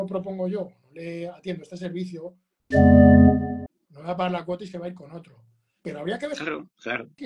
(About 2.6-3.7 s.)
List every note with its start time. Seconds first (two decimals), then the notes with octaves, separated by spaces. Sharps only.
2.72 F2 C#3 G#3 B3 D5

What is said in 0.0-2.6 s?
propongo yo, no le atiendo este servicio,